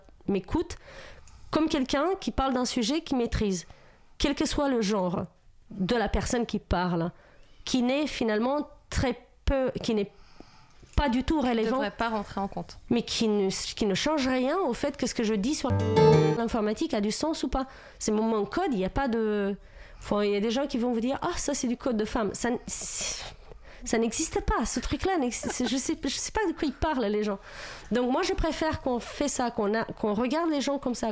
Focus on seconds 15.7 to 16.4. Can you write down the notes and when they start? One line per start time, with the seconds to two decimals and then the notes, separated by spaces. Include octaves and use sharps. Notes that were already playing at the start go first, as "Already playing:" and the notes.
Already playing: G2
15.79 A3
15.96 D#2 A4
16.12 D#3 G4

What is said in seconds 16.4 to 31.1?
l'informatique a du sens ou pas. C'est mon, mon code, il n'y a pas de... Enfin, il y a des gens qui vont vous dire, ah, ça c'est du code de femme. Ça, ça n'existe pas, ce truc-là. Je sais, je sais pas de quoi ils parlent, les gens. Donc moi, je préfère qu'on fait ça, qu'on a- qu'on regarde les gens comme ça,